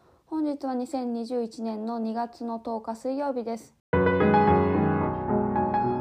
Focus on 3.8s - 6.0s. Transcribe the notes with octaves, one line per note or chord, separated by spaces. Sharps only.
F#2 B4
B4
D#3 G#3 G#4
G#5
F#2 G#5
D#3 G#3
B1
B2 G#3
B1 G#5
G#5
B2